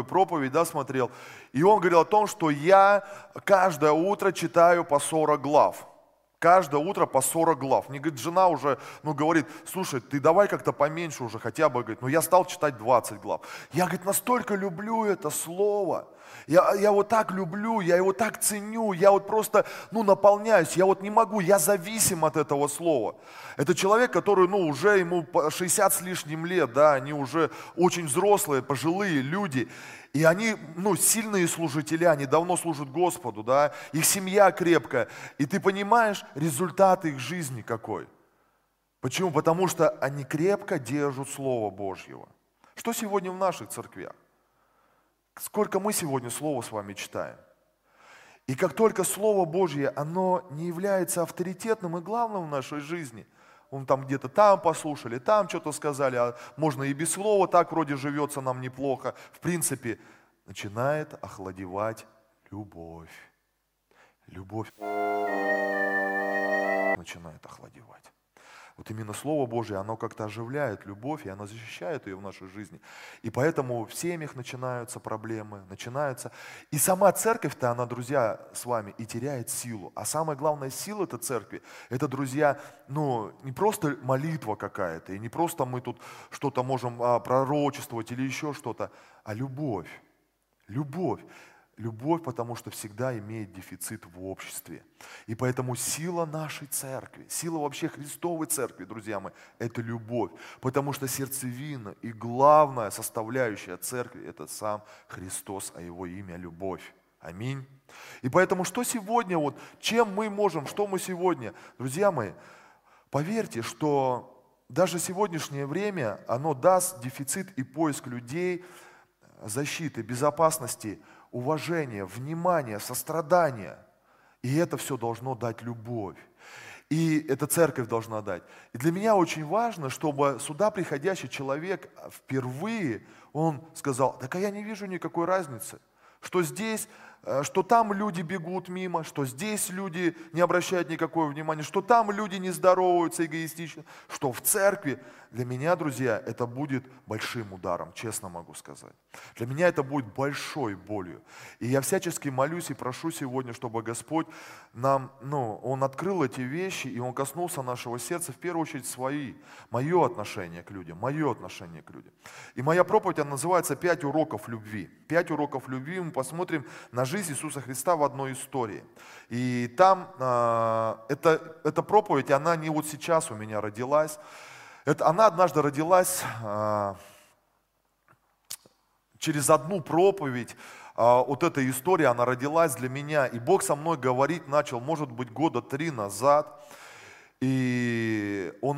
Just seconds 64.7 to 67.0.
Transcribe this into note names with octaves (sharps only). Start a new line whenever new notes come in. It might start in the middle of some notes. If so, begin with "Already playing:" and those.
G#2 F5
G2 D#5
D5
D#5
E5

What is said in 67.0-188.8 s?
начинает охладевать. Вот именно Слово Божье, оно как-то оживляет любовь, и оно защищает ее в нашей жизни. И поэтому в семьях начинаются проблемы, начинаются. И сама церковь-то, она, друзья, с вами и теряет силу. А самая главная сила этой церкви, это, друзья, ну, не просто молитва какая-то, и не просто мы тут что-то можем а, пророчествовать или еще что-то, а любовь. Любовь. Любовь, потому что всегда имеет дефицит в обществе. И поэтому сила нашей церкви, сила вообще Христовой церкви, друзья мои, это любовь. Потому что сердцевина и главная составляющая церкви– это сам Христос, а его имя– любовь. Аминь. И поэтому что сегодня, вот, чем мы можем, что мы сегодня? Друзья мои, поверьте, что даже сегодняшнее время, оно даст дефицит и поиск людей, защиты, безопасности– уважение, внимание, сострадание. И это все должно дать любовь. И эта церковь должна дать. И для меня очень важно, чтобы сюда приходящий человек впервые, он сказал, так а я не вижу никакой разницы, что здесь Э, что там люди бегут мимо, что здесь люди не обращают никакого внимания, что там люди не здороваются эгоистично, что в церкви. Для меня, друзья, это будет большим ударом, честно могу сказать. Для меня это будет большой болью. И я всячески молюсь и прошу сегодня, чтобы Господь нам, ну, Он открыл эти вещи, и Он коснулся нашего сердца, в первую очередь свои, мое отношение к людям, мое отношение к людям. И моя проповедь, она называется «Пять уроков любви». Пять уроков любви мы посмотрим на жизнь Иисуса Христа в одной истории. И там э, это, эта проповедь, она не вот сейчас у меня родилась. Это, она однажды родилась э, через одну проповедь. Э, вот эта история, она родилась для меня. И Бог со мной говорить начал, может быть, года три назад. И он